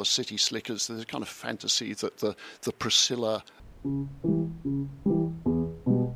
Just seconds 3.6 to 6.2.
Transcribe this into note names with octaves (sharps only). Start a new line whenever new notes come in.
C#3
E3 G3
C#3
E3 G3
E2
B2 G3